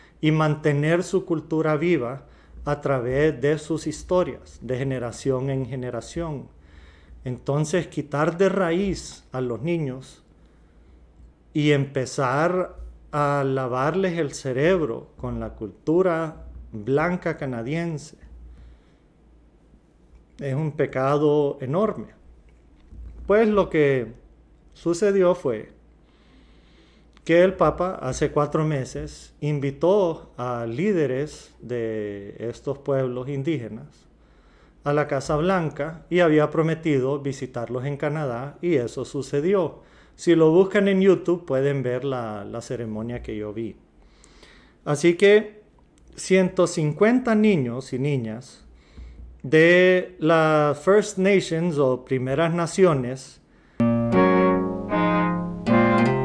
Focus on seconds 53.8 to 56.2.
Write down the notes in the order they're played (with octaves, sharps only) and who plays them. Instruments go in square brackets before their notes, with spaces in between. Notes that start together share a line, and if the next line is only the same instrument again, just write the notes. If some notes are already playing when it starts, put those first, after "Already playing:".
Already playing: [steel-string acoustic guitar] A#2
[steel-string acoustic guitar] G#2 [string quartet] F#3 C#4 F#4 A#4 C#5
[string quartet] F3 G#3 D#4
[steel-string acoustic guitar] A#2 [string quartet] G#3 C4 F4
[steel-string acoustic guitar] A#2
C3